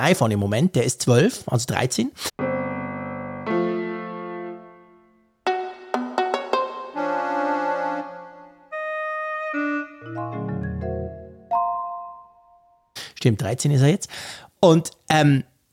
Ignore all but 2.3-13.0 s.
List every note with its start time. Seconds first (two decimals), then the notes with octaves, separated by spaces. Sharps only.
2.39 G1 C4
3.46 F3 A3
5.47 F#4
5.94 B3
6.18 F#4
6.34 C#5
6.53 C5
6.95 F3 C#4 D4
8.72 D#5
9.53 D4
10.02 A#2 E4
10.15 D#5 F5 G#5 C6 C#6
10.32 A#2 D3 F#3 A3 C#4 G#4
10.48 E2 C#3 F#3
10.61 E2 G#6
10.81 A3 F#4 A#4 C5 E5 F#5
11.51 F5 A#5 C6